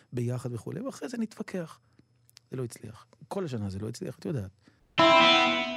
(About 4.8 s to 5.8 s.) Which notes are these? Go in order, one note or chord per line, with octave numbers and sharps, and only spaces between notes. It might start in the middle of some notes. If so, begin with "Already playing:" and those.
C4 E4
B3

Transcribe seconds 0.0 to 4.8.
ביחד וכולי, ואחרי זה נתווכח. זה לא הצליח. כל השנה זה לא הצליח, את יודעת.